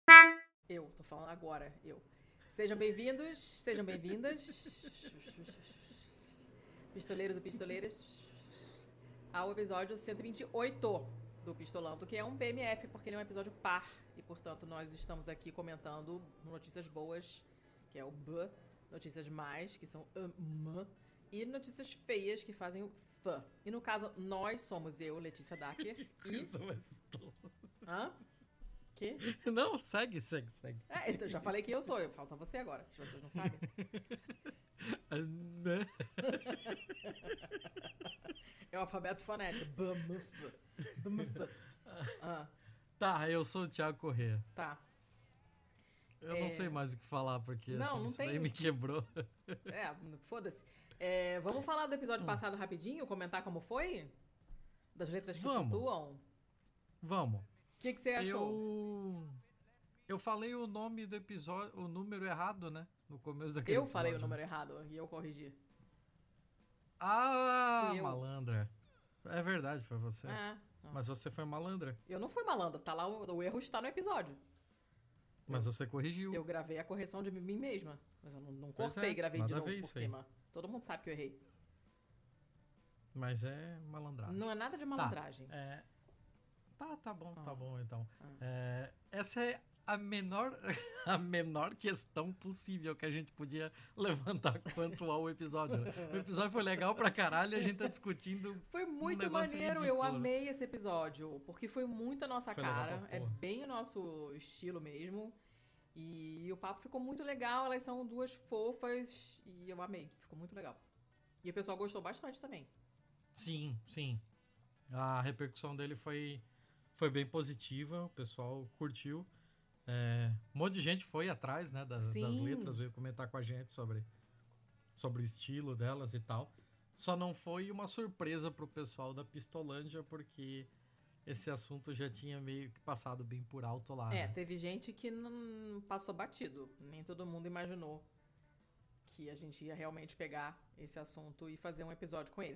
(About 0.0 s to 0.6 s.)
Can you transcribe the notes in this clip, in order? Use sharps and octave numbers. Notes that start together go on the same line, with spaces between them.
E4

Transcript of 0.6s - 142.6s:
eu, tô falando agora, eu. Sejam bem-vindos, sejam bem-vindas, pistoleiros e pistoleiras, ao episódio 128 do Pistolando, que é um BMF, porque ele é um episódio par, e portanto nós estamos aqui comentando notícias boas, que é o B, notícias mais, que são M, e notícias feias, que fazem o F. E no caso, nós somos eu, Letícia Dacker, e... Isso, mas tô- Hã? Que? Não, segue, segue, segue. É, então já falei que eu sou, falta você agora, as pessoas não sabem. Ah, né? É o alfabeto fonético. Bamuf. Bamuf. Ah, Tá, eu sou o Thiago Corrêa. tá. Eu É. não sei mais o que falar, porque Não, assim, não isso tem- daí me quebrou. É, foda-se. É, vamos falar do episódio passado rapidinho? Comentar como foi? Das letras que Vamos. flutuam? Vamos. O que, que você achou? Eu. Eu falei o nome do episódio, o número errado, né? No começo daquele Eu falei o episódio. número errado e eu corrigi. Ah, eu. malandra. É verdade, foi você. Não. Mas você foi malandra. Eu não fui malandro, tá lá, o, o erro está no episódio. Mas você corrigiu. Eu gravei a correção de mim mesma. Mas eu não, não Pois cortei é, gravei de novo por isso aí. cima. Todo mundo sabe que eu errei. Mas é malandragem. Não é nada de Tá, malandragem. é... Tá, tá bom, tá Ah. bom então. Ah. É, Essa é a menor, a menor questão possível que a gente podia levantar quanto ao episódio. O episódio foi legal pra caralho e a gente tá discutindo. Foi muito um maneiro, eu ridículo. amei esse episódio, porque foi muito a nossa Foi cara, é bem o nosso estilo mesmo. E o papo ficou muito legal, elas são duas fofas e eu amei, ficou muito legal. E o pessoal gostou bastante também. Sim, sim. A repercussão dele foi, foi bem positiva, o pessoal curtiu. É, um monte de gente foi atrás né, das, das letras, veio comentar com a gente sobre, sobre o estilo delas e tal. Só não foi uma surpresa pro pessoal da Pistolândia, porque esse assunto já tinha meio que passado bem por alto lá. É, né? teve gente que não passou batido. Nem todo mundo imaginou que a gente ia realmente pegar esse assunto e fazer um episódio com ele.